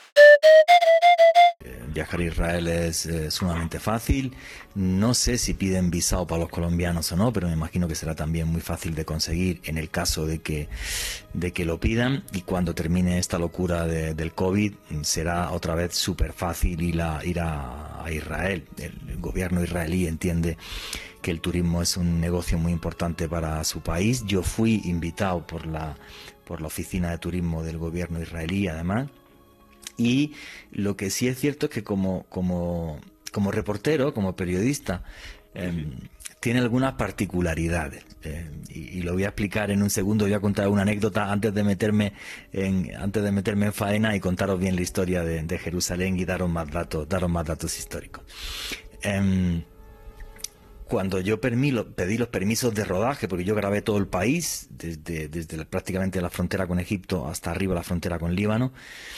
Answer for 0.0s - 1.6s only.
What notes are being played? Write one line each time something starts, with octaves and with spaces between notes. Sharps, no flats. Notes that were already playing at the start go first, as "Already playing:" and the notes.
D5
D#5
F5
F5
E5
F5
E5
F5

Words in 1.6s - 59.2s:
Eh, viajar a Israel es eh, sumamente fácil. No sé si piden visado para los colombianos o no, pero me imagino que será también muy fácil de conseguir en el caso de que, de que lo pidan. Y cuando termine esta locura del COVID, será otra vez súper fácil ir, a, ir a, Israel. El gobierno israelí entiende que el turismo es un negocio muy importante para su país. Yo fui invitado por la, por la oficina de turismo del gobierno israelí, además y lo que sí es cierto es que como, como, como reportero, como periodista, em, tiene algunas particularidades em, y, lo voy a explicar en un segundo. Voy a contar una anécdota antes de meterme en antes de meterme en faena y contaros bien la historia de, Jerusalén y daros más datos, daros más datos históricos. Em, cuando yo pedí los permisos de rodaje, porque yo grabé todo el país, desde, prácticamente la frontera con Egipto hasta arriba la frontera con Líbano,